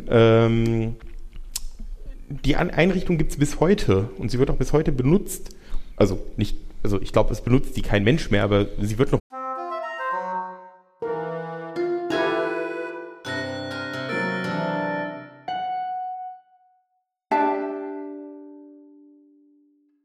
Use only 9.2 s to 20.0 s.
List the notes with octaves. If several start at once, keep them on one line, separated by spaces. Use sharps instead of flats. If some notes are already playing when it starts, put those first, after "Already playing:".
C4
F4
E5
A#5
C5
F#3
E3 A#4
F4
E4 G4 A4 B4 G#5 A#5
G2 C3 A#5 F#6 A#6
C5 G#5 A#5 F6
C3 G#5
F#3 A#3 E6 A6 D7
C3 E3 D4
F#5
D4 G4 E5 A5